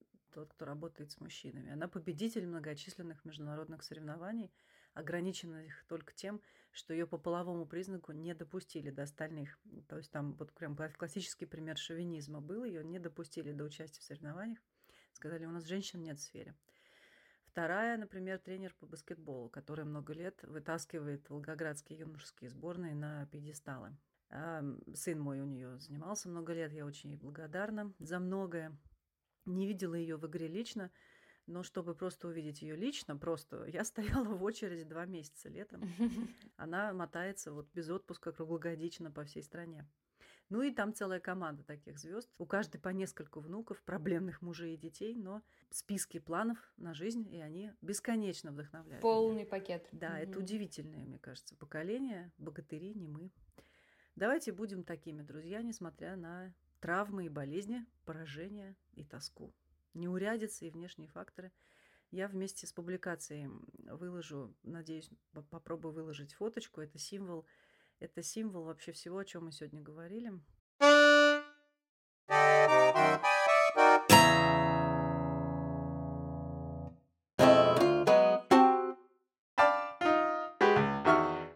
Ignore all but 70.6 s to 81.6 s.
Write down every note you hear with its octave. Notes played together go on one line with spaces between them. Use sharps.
D4
D3 G4 A4 D5 D#5
C3 D#4 A#5 D6
F#2 D#3 F#4 E5 G5 C6
D5 G5 G#5 B5 D#6
D5 E5 C#6 D#6
D#4 F#4 A#4 D5 G5
E2 C#3 E5 A#5
F2 B2 G#3 A3 C4 E4
D2 F4
F#3 G#3 B3 B4
C4 F#4 G4 C5 A5
D5 F5 G5 A5 B5
D#4 F4
G#3 F#4 G4 B4
C#2
E2 D#3 F#4 E5 C#6 F6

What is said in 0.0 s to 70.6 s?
тот, кто работает с мужчинами. Она победитель многочисленных международных соревнований, ограниченных только тем, что ее по половому признаку не допустили до остальных. То есть там вот прям классический пример шовинизма был, ее не допустили до участия в соревнованиях. Сказали, у нас женщин нет в сфере. Вторая, например, тренер по баскетболу, который много лет вытаскивает волгоградские юношеские сборные на пьедесталы. Сын мой у нее занимался много лет, я очень ей благодарна за многое. Не видела ее в игре лично, но чтобы просто увидеть ее лично, просто я стояла в очереди два месяца летом. Она мотается вот без отпуска круглогодично по всей стране. Ну и там целая команда таких звезд. У каждой по нескольку внуков, проблемных мужей и детей, но списки планов на жизнь, и они бесконечно вдохновляют. Полный меня. пакет. Да, mm это удивительное, мне кажется, поколение, богатыри, не мы. Давайте будем такими, друзья, несмотря на травмы и болезни, поражения и тоску. Неурядицы и внешние факторы. Я вместе с публикацией выложу, надеюсь, попробую выложить фоточку. Это символ, это символ вообще всего, о чем мы сегодня говорили.